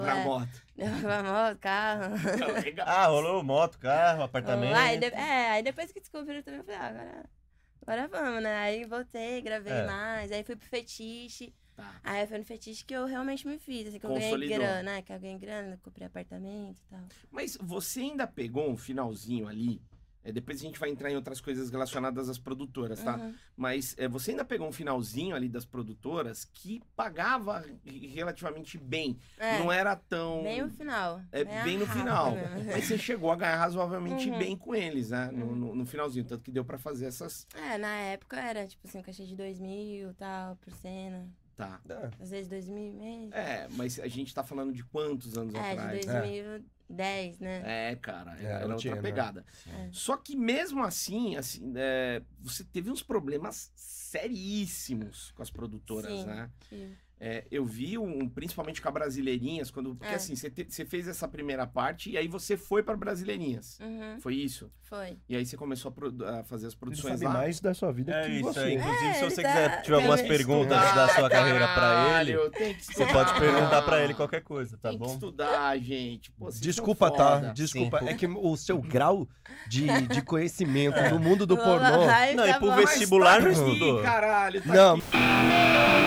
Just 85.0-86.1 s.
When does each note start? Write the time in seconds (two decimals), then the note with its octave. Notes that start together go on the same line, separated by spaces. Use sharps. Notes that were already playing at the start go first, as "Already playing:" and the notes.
85.14 B2 B3 E4 G5
85.50 F5
85.63 E5
85.74 D5
85.86 D3 G3 D4 F4 E5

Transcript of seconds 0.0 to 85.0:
comprar É, moto. Deu pra moto, carro. Legal. ah, rolou moto, carro, apartamento. Aí, de- é, aí depois que descobriram também, eu falei, ah, agora, agora vamos, né? Aí voltei, gravei É. mais, aí fui pro fetiche. Tá. Aí foi no fetiche que eu realmente me fiz, assim, que eu ganhei grana, né? Que eu ganhei grana, comprei apartamento e tal. Mas você ainda pegou um finalzinho ali. é, depois a gente vai entrar em outras coisas relacionadas às produtoras, tá? Uhum. Mas é, você ainda pegou um finalzinho ali das produtoras que pagava relativamente bem. É, Não era tão. bem no final. É a bem no final. mesmo. Mas você chegou a ganhar razoavelmente Uhum. bem com eles, né? No, no- no finalzinho. Tanto que deu pra fazer essas. É, na época era, tipo assim, um cachê de dois mil e tal, por cena. Tá. Ah, Às vezes dois mil e meio. É, mas a gente tá falando de quantos anos É, atrás? de 2010, né? É, cara, É, era não outra tinha, né? pegada. É. Só que mesmo assim, assim, é, você teve uns problemas seríssimos com as produtoras, Sim. né? que- É, eu vi um, principalmente com a Brasileirinhas, quando. Porque É. assim, você, fez essa primeira parte e aí você foi pra Brasileirinhas. Uhum, Foi isso? foi. E aí você começou a, a fazer as Ele produções sabe lá. mais da sua vida É que isso você. aí. Inclusive, É, se ele você tá- quiser tiver algumas que perguntas Estudar, da sua carreira pra ele, que você pode perguntar pra ele qualquer coisa, tá tem que bom? estudar, gente. Pô, Desculpa, tá? Desculpa. Sim. É que o seu grau de, de conhecimento no mundo do pornô. ai, Não, tá e pro bom. Vestibular tá não aqui, estudou. caralho, tá Não, aqui.